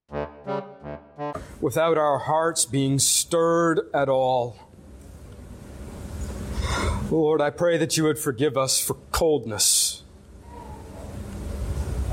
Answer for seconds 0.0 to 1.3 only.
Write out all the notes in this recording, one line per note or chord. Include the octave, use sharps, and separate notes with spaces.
D2
C#3 G3
D2
D3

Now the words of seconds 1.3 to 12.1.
without our hearts being stirred at all. Lord, I pray that you would forgive us for coldness.